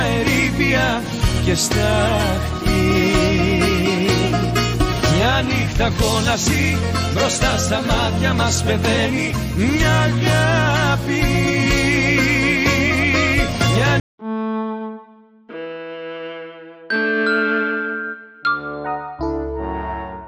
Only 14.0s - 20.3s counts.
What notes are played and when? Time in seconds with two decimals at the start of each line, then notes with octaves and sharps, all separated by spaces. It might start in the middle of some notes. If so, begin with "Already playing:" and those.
14.22 A3
15.50 E3
16.90 A3 D4 G6
17.27 F6
18.45 D2 D3 D6 F6
18.84 F#5 A#5 D#6
19.19 C#2 D4 E4 A4
19.57 F#2 A2 A#5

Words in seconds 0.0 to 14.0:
ερήπια και στάχτη Μια νύχτα κόλαση Μπροστά στα μάτια μας πεθαίνει Μια αγάπη. Μια